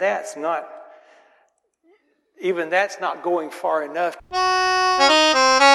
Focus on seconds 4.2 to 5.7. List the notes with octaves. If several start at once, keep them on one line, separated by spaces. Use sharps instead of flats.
F#4
C#4
D#4
C4
C#4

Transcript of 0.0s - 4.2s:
that's not even that's not going far enough